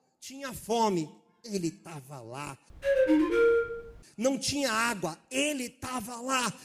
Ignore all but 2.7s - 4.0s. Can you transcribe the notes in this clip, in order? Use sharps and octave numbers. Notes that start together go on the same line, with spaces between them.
C#5
C5
D#4
F4
A#4